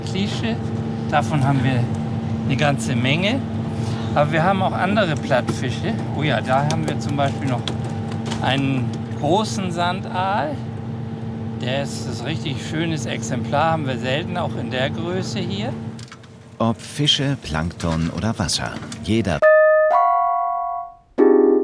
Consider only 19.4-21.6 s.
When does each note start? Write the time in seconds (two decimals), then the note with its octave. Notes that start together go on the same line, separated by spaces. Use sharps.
19.42 D#5 D#6 A6
19.91 F5 F#5 B5 C#6
21.18 C4 D4 D#4 F4 G4 G#4